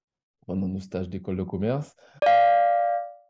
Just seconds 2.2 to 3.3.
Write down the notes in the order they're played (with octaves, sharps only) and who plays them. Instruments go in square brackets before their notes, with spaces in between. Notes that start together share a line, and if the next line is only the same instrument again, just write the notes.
[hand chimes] D5 F5